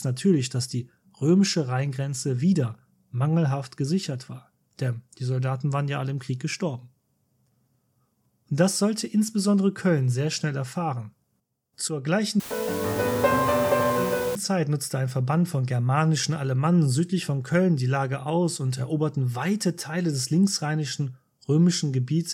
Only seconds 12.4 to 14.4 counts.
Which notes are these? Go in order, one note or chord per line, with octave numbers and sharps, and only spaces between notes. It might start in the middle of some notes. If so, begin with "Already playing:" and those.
A3 B4
G2
A1
E1 B4
E1
C5
C3
E2 D5
B2
C5
B2
F#3 B4
B4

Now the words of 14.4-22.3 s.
Zeit nutzte ein Verband von germanischen Alemannen südlich von Köln die Lage aus und eroberten weite Teile des linksrheinischen römischen Gebiets